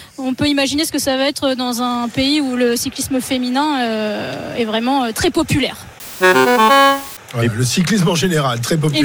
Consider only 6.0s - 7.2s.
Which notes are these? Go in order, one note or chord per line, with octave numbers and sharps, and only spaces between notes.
F#3
C3
B3
A3
C#4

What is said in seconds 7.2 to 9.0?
Le cyclisme en général, très populaire.